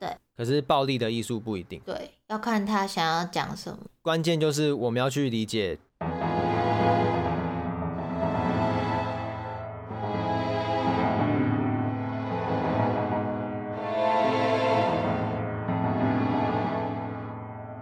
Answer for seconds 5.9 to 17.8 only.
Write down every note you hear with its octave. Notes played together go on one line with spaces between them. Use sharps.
E2
F2 F4 G#4 B4
E2 G#2
F2 A2
A2
G#2
F2 A2
F2
E2
E2
F2
F2
E2
E2 E4 G#4 C5 E5 A5
F2
E2 G#2
G#2 B2
F2 A2
A2 C4 E4 G#4
G#2
F2 A2
F2 A2
A2
G#2 B2
B2 D3
C3
B2
A2 C3
A3 C4 G#4 B4
F2
E2 G#2
E2 G#2
A2
G#2 B2
G#2 B2
G#2 B2
A3 E4 A4 C5 F5
A2 C3
G#2 B2
E2 G#2
F2 A2
F2 A2 A3 D4 G#4 B4
G#2 B2
A2 C3
A2
G#2 B2
F2 A2
F2 A2